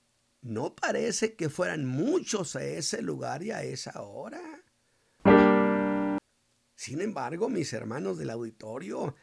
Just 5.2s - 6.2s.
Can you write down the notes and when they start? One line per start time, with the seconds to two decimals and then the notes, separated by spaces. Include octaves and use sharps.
5.25 G3 A#3 D4 G4